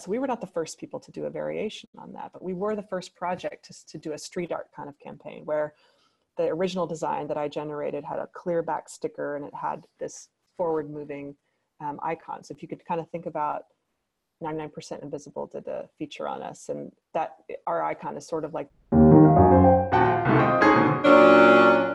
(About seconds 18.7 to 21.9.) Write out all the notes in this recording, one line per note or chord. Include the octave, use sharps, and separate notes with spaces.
D#2
D#3
F5
F#2
C5
G5
D#1 F3 F#4 F#5 G5 A5
F4
C2 B2 D#3 G#3 A3
C4 F4 C5 D#5 G5
G#3 C#4 D#4 G#4 A4 C5
G#2 B2 D3
A#2 F#3 C#4 D4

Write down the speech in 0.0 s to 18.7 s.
So we were not the first people to do a variation on that, but we were the first project to, to do a street art kind of campaign where the original design that I generated had a clear back sticker and it had this forward moving um, icon. So if you could kind of think about 99% Invisible did a feature on us, and that our icon is sort of like